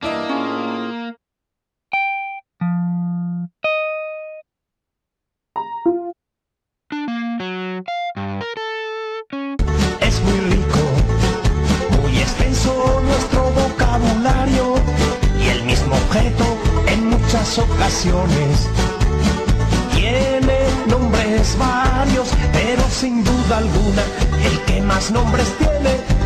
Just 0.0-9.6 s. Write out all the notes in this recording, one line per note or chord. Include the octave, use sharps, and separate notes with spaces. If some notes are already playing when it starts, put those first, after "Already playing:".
G2 E3 G3 A#3 D4 E4 D#5
A2 C#4 F4 G#4
G5
F3
D#5
A#5
F4
D4
A#3
F#3
F5
G2
A#4
A4
C#4